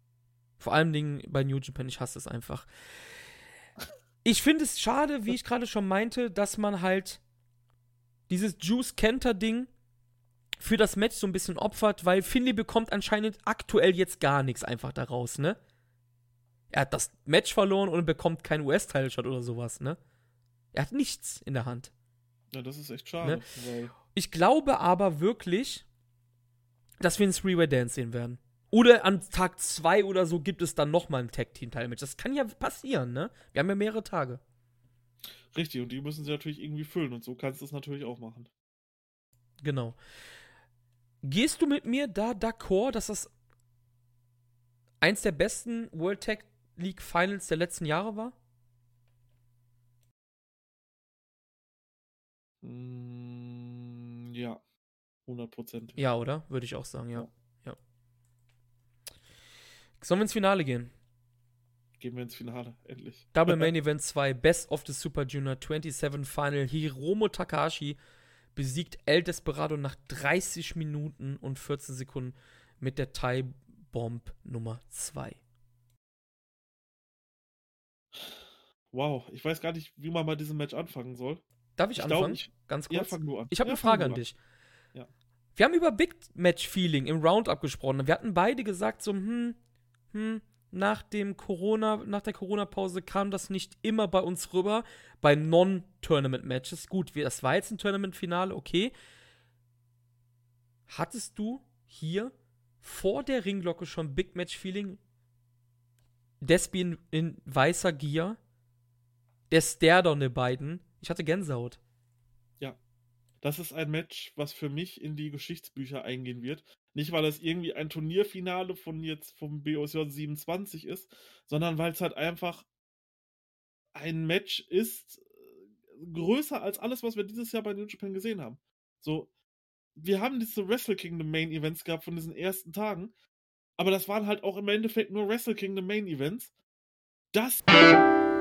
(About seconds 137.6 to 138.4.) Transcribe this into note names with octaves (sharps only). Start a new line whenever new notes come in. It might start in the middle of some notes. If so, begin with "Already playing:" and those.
G3
E3 D4
E4
G4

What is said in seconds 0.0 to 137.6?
Vor allen Dingen bei New Japan, ich hasse es einfach. Ich finde es schade, wie ich gerade schon meinte, dass man halt dieses Juice-Kenter-Ding für das Match so ein bisschen opfert, weil Finley bekommt anscheinend aktuell jetzt gar nichts einfach daraus, ne? Er hat das Match verloren und bekommt keinen US-Title-Shot oder sowas, ne? Er hat nichts in der Hand. Ja, das ist echt schade. Ne? Ich glaube aber wirklich, dass wir einen Three-Way-Dance sehen werden. Oder an Tag 2 oder so gibt es dann nochmal ein Tag-Team-Teil-Match. Das kann ja passieren, ne? Wir haben ja mehrere Tage. richtig, und die müssen sie natürlich irgendwie füllen und so kannst du es natürlich auch machen. Genau. Gehst du mit mir da d'accord, dass das eins der besten World Tag League Finals der letzten Jahre war? Mm, ja, 100 Prozent. Ja, oder? Würde ich auch sagen, ja. Ja. ja. Sollen wir ins Finale gehen? Gehen wir ins Finale, endlich. Double Main Event 2, Best of the Super Junior 27 Final. Hiromo Takahashi besiegt El Desperado nach 30 Minuten und 14 Sekunden mit der Thai Bomb Nummer 2. Wow, ich weiß gar nicht, wie man bei diesem Match anfangen soll. Darf ich, Ich anfangen? glaube, ich. Ganz Ja, kurz. du an. ich habe ja, eine Frage an dich. Ja. Wir haben über Big Match Feeling im Roundup gesprochen. Wir hatten beide gesagt, so, hm, hm, nach dem Corona, nach der Corona-Pause kam das nicht immer bei uns rüber, bei Non-Tournament-Matches. Gut, das war jetzt ein Tournament-Finale, okay. Hattest du hier vor der Ringglocke schon Big Match Feeling? Despi in, in weißer Gier, der Stardon der beiden. Ich hatte Gänsehaut. Das ist ein Match, was für mich in die Geschichtsbücher eingehen wird. Nicht, weil es irgendwie ein Turnierfinale von jetzt vom BOSJ 27 ist, sondern weil es halt einfach ein Match ist, äh, größer als alles, was wir dieses Jahr bei New Japan gesehen haben. So, wir haben diese Wrestle Kingdom Main Events gehabt von diesen ersten Tagen, aber das waren halt auch im Endeffekt nur Wrestle Kingdom Main Events. Das